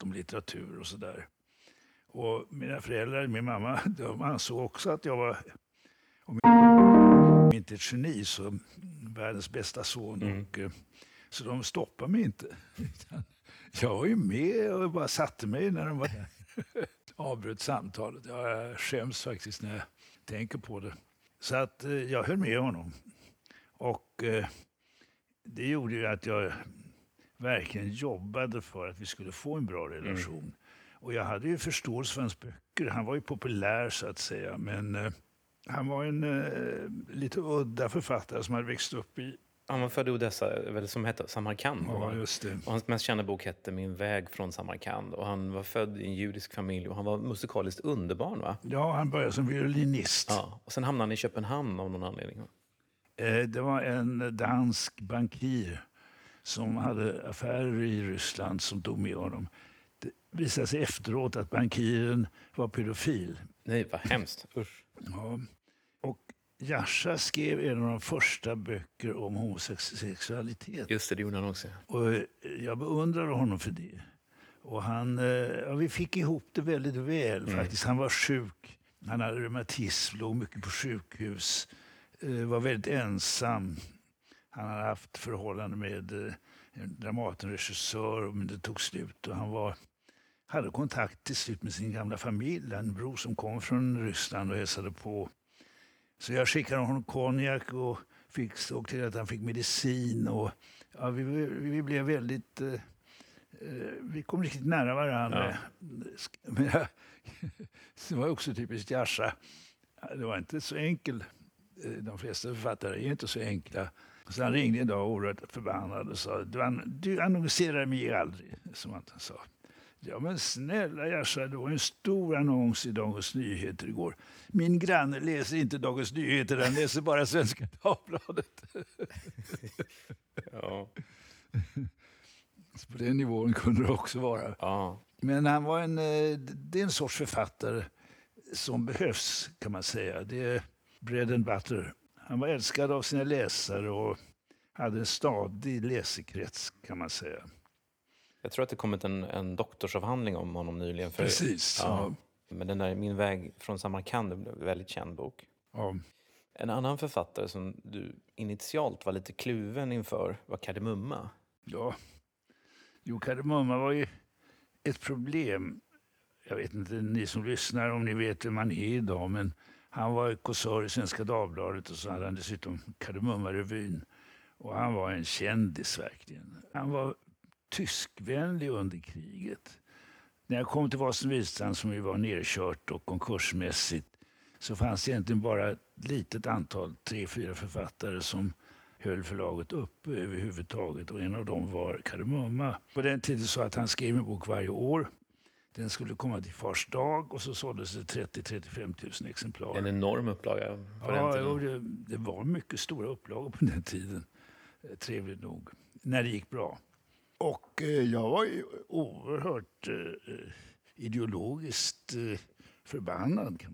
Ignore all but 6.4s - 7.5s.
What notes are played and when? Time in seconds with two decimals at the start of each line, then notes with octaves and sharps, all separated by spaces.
6.44 A#3 A#5
6.61 A#3
6.78 G3 C6
6.94 D#4
7.11 D#3
7.29 D#3